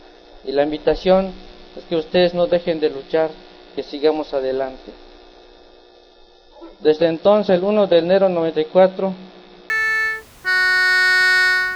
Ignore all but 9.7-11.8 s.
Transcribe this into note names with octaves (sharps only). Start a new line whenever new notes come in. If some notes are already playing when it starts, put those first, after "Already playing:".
Already playing: A4
F#4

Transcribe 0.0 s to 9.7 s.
Y la invitación que ustedes no dejen de luchar, que sigamos adelante. Desde entonces, el 1 de enero de 94,